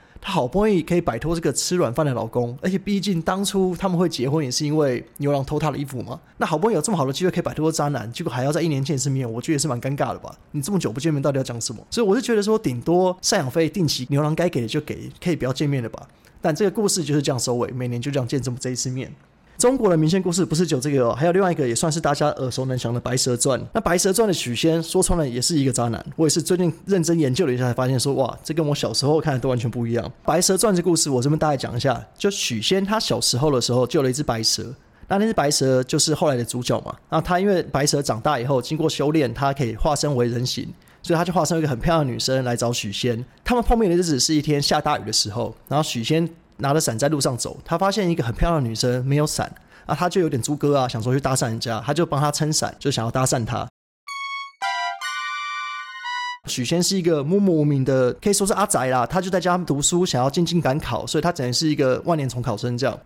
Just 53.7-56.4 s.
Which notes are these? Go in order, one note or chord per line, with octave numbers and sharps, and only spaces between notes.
C#6 C#7
F5 G5 B5
C6 D6 F#6 A#6
B5